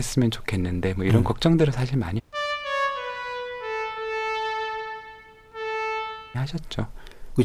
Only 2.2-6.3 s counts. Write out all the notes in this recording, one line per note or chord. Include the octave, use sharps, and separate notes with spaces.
D5
C#5
B4
A4
A4
A4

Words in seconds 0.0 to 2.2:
했으면 좋겠는데 뭐 이런 음. 걱정들을 사실 많이